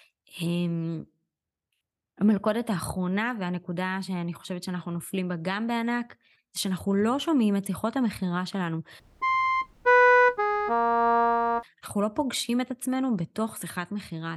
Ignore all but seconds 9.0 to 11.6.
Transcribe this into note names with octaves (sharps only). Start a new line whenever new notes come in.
C6
B4
G#4
A#3